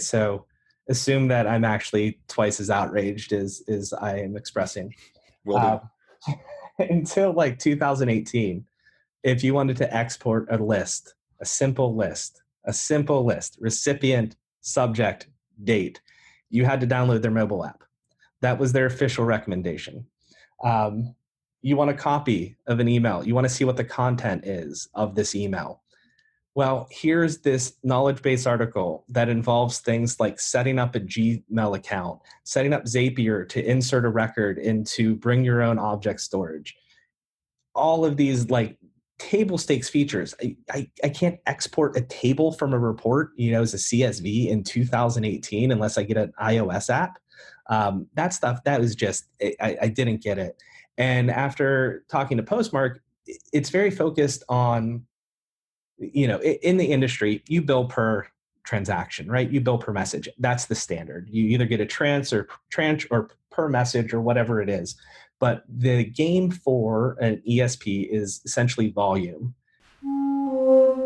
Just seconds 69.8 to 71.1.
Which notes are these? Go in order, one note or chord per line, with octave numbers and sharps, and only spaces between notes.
C#4
C4
C4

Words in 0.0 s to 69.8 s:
So assume that I'm actually twice as outraged as as I am expressing. Well, um, until like 2018, if you wanted to export a list, a simple list a simple list recipient, subject, date. You had to download their mobile app. That was their official recommendation. Um, you want a copy of an email, you want to see what the content is of this email. Well, here's this knowledge base article that involves things like setting up a Gmail account, setting up Zapier to insert a record into bring your own object storage. All of these like table stakes features. I, I, I, can't export a table from a report, you know, as a CSV in 2018 unless I get an iOS app. Um, that stuff, that was just, I, I didn't get it. And after talking to Postmark, it's very focused on, you know, in the industry, you bill per transaction, right? You bill per message. That's the standard. You either get a trans or tranche or per message or whatever it is. But the game for an ESP is essentially volume